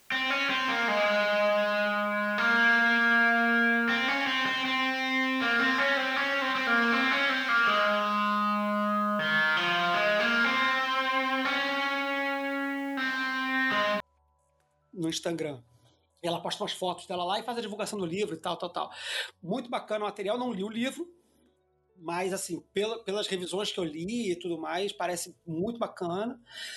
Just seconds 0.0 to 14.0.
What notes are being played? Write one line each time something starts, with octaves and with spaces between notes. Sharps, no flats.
C4
C#4
C4
A#3
G#3
A#3
C4
C#4
C4
C4
C4
A#3
C4
C#4
C4
C#4
C4
C4
A#3
C4
C#4
C4
A#3
G#3
D#3
F3
G#3
A#3
C4
C#4
C4
G#3